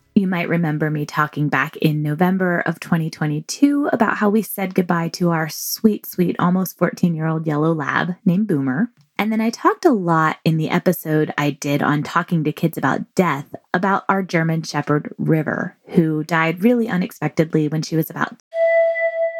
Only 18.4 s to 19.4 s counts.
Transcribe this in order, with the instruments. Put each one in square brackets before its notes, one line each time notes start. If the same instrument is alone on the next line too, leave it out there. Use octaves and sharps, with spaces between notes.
[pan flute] E5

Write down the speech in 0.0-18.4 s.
You might remember me talking back in November of 2022 about how we said goodbye to our sweet, sweet, almost 14 year old yellow lab named Boomer. And then I talked a lot in the episode I did on talking to kids about death about our German Shepherd River, who died really unexpectedly when she was about